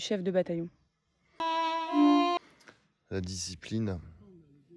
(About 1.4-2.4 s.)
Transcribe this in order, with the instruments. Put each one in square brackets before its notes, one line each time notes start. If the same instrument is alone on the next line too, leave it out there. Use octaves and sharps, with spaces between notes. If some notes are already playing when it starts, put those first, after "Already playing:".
Already playing: [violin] E4
[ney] D4 [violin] F4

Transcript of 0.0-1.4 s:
chef de bataillon